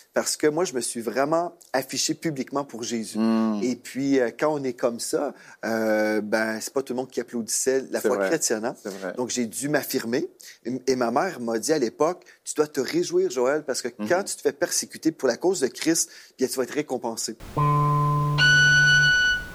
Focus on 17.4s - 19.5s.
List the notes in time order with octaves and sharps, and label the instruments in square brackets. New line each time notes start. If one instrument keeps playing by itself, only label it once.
[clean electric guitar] D3
[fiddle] F#6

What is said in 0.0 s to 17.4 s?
parce que moi, je me suis vraiment affiché publiquement pour Jésus. Mm. Et puis, euh, quand on est comme ça, euh, ben, c'est pas tout le monde qui applaudissait la foi vrai. chrétienne. hein. Vrai. Donc, j'ai dû m'affirmer. Et et ma mère m'a dit à l'époque, tu dois te réjouir, Joël, parce que Mm-hmm. quand tu te fais persécuter pour la cause de Christ, bien, tu vas être récompensé.